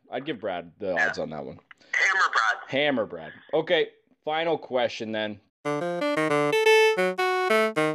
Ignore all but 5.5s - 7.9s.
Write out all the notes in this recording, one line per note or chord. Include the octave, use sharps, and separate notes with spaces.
D3
F3
D4
D#3
D3
A4
A4
F#3
F#4
A3
D#3